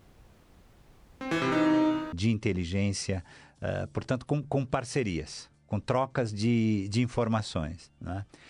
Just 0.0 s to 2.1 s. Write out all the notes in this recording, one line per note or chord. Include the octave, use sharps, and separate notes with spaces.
C4
E3
C3
D#4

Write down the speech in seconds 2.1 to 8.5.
de inteligência, uh, portanto, com, com, parcerias, com trocas de, de informações. Né?